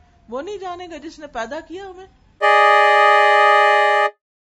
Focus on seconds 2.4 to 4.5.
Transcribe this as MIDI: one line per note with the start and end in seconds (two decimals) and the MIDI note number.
2.42 4.06 68
2.42 4.06 74
2.42 4.06 75